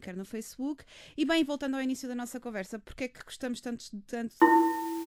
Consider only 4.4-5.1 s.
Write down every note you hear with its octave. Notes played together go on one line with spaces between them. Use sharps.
E4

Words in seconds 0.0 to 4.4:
quer no Facebook. E bem, voltando ao início da nossa conversa, porque é que gostamos tanto, tanto de